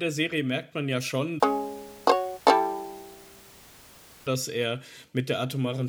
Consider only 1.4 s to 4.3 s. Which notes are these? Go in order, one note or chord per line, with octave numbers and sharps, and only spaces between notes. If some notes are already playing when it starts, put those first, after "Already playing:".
G#3 C#4
F#4 C5 C#5
G3 E4 A4